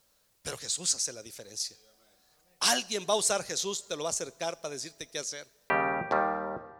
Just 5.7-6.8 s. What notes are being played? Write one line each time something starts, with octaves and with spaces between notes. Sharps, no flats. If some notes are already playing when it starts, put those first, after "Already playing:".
Already playing: D#2 C#3 G3 G4
D#2 D#3 G3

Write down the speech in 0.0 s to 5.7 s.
Pero Jesús hace la diferencia. Alguien va a usar Jesús, te lo va a acercar para decirte qué hacer.